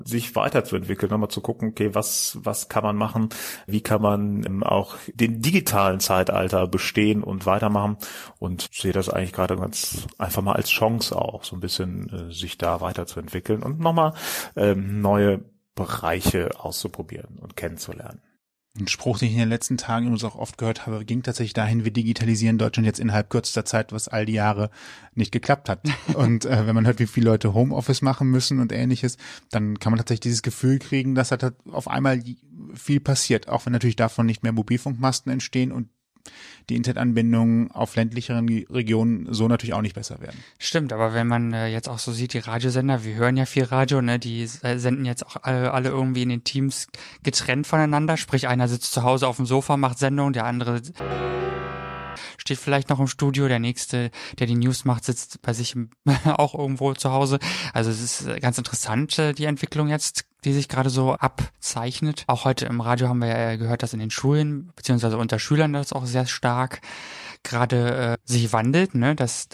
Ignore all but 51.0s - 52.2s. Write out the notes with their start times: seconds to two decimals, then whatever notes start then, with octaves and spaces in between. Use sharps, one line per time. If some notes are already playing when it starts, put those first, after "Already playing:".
Already playing: C#2 C#3 E3 G3
51.11 F#4
51.40 G4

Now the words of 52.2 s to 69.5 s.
steht vielleicht noch im Studio, der nächste, der die News macht, sitzt bei sich auch irgendwo zu Hause. Also es ist äh, ganz interessant, die Entwicklung jetzt die sich gerade so abzeichnet. Auch heute im Radio haben wir ja gehört, dass in den Schulen beziehungsweise unter Schülern das auch sehr stark gerade äh, sich wandelt, ne, dass